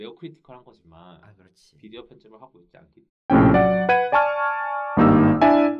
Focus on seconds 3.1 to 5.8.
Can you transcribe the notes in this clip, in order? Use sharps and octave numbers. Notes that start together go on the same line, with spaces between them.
A#1 A2 C3 C#4 G5
F#3 D5 F#5
B4 F#5 G#6 D#7
D5 G#5 A5 C#6 F6
G#1 G2 A#3 D#4 G4 E6
D4 E4 D5 E5 G#5